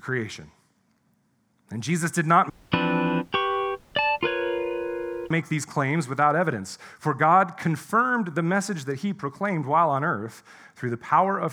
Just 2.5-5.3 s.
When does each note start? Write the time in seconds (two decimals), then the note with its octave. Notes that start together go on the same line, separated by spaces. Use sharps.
2.73 E3 F3 C4 D4 B4
3.34 G4 B4 C#6
3.96 D5 A5
4.23 F4 A#4 B4 C#5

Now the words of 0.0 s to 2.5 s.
creation. And Jesus did not